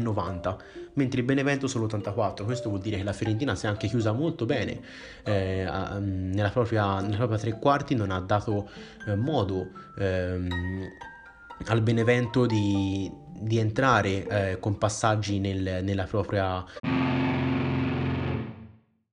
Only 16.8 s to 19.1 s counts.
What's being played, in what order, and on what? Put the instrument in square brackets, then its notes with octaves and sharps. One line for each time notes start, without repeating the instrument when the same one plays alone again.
[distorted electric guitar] F2 A2